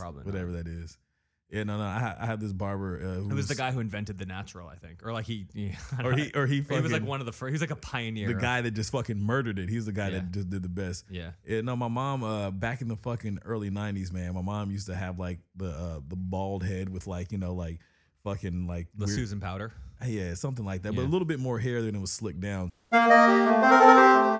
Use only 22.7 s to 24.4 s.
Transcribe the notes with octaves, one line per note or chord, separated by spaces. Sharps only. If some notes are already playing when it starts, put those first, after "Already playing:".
A#3 F5
A#3 D#5
G4
A3
C4 C5
A#4
C4 A4
A#4
G4 C5
A3